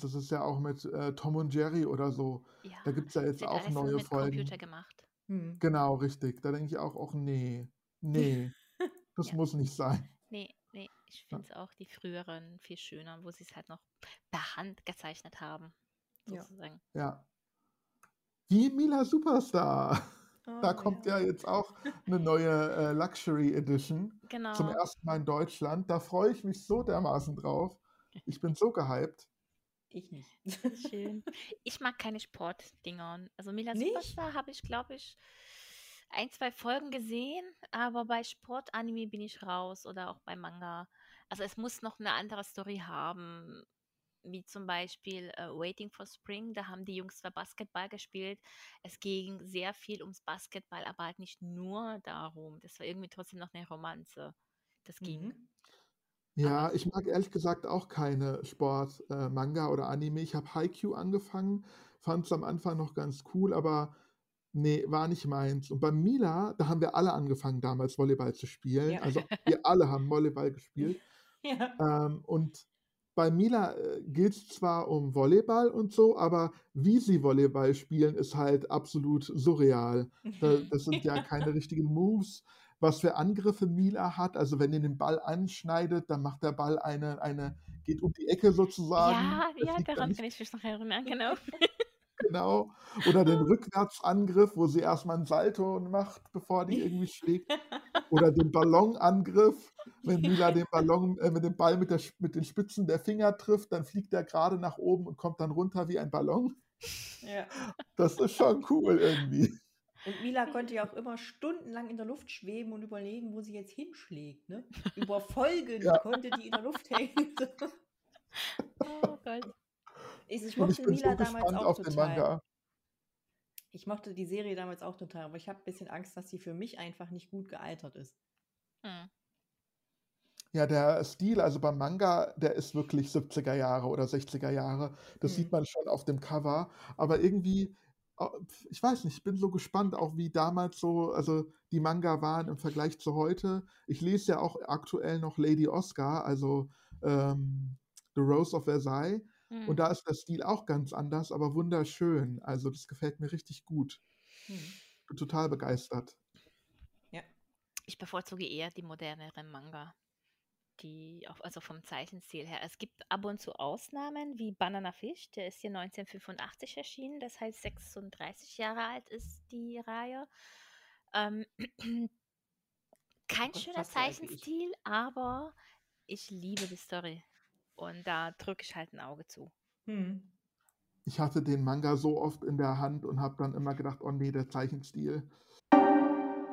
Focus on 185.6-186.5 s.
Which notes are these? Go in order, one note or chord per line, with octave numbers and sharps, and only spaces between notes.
C#4 D4 G4 G5 A#5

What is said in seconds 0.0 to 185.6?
Das ist ja auch mit äh, Tom und Jerry oder so. Ja, Da gibt es ja jetzt auch neue mit Computer Folgen. gemacht. Hm. Genau, richtig. Da denke ich auch, auch nee, nee, das Ja. muss nicht sein. Nee, nee, ich Ja. finde es auch die früheren viel schöner, wo sie es halt noch per Hand gezeichnet haben, Ja. sozusagen. Ja. Wie Mila Superstar. Da Oh, kommt ja. ja jetzt auch eine neue äh, Luxury Edition zum Genau. ersten Mal in Deutschland. Da freue ich mich so dermaßen drauf. Ich bin so gehypt. Ich nicht. Schön. Ich mag keine Sportdinger. Also Mila? Superstar habe ich, glaube ich, ein, zwei Folgen gesehen, aber bei Sportanime bin ich raus oder auch bei Manga. Also es muss noch eine andere Story haben, wie zum Beispiel äh, Waiting for Spring. Da haben die Jungs zwar Basketball gespielt. Es ging sehr viel ums Basketball, aber halt nicht nur darum. Das war irgendwie trotzdem noch eine Romanze. Das ging. Mhm. Ja, Aber ich mag ehrlich gesagt auch keine Sport, äh, Manga oder Anime. Ich habe Haikyuu angefangen, fand es am Anfang noch ganz cool, aber nee, war nicht meins. Und bei Mila, da haben wir alle angefangen, damals Volleyball zu spielen. Ja. Also wir alle haben Volleyball gespielt. Ja. Ähm, und bei Mila äh, geht es zwar um Volleyball und so, aber wie sie Volleyball spielen, ist halt absolut surreal. Da, das sind ja keine richtigen Moves. Was für Angriffe Mila hat, also wenn ihr den Ball anschneidet, dann macht der Ball eine, eine geht um die Ecke sozusagen. ja, ja, daran kann ich mich noch erinnern, genau. genau. Oder den Rückwärtsangriff, wo sie erstmal einen Salto macht, bevor die irgendwie schlägt. Oder den Ballonangriff, wenn Mila den Ballon äh, mit dem Ball mit, der, mit den Spitzen der Finger trifft, dann fliegt er gerade nach oben und kommt dann runter wie ein Ballon. ja. Das ist schon cool irgendwie. Und Mila konnte ja auch immer stundenlang in der Luft schweben und überlegen, wo sie jetzt hinschlägt. Ne? Über Folgen Ja. konnte die in der Luft hängen. Oh Gott. Ich, ich ich mochte bin Mila so damals gespannt auch auf den total. Manga. Ich mochte die Serie damals auch total, aber ich habe ein bisschen Angst, dass sie für mich einfach nicht gut gealtert ist. Hm. Ja, der Stil, also beim Manga, der ist wirklich 70er Jahre oder 60er Jahre. Das Hm. sieht man schon auf dem Cover. Aber irgendwie, ich weiß nicht, ich bin so gespannt, auch wie damals so, also die Manga waren im Vergleich zu heute. Ich lese ja auch aktuell noch Lady Oscar, also ähm, The Rose of Versailles. Und Hm. da ist der Stil auch ganz anders, aber wunderschön. Also das gefällt mir richtig gut. Hm. Bin total begeistert. Ja. Ich bevorzuge eher die moderneren Manga. Die auch, also vom Zeichenstil her. Es gibt ab und zu Ausnahmen, wie Banana Fish, der ist hier 1985 erschienen, das heißt 36 Jahre alt ist die Reihe. Ähm, kein schöner wie ich. Zeichenstil, aber ich liebe die Story. Und da drücke ich halt ein Auge zu. Hm. Ich hatte den Manga so oft in der Hand und habe dann immer gedacht, oh nee, der Zeichenstil.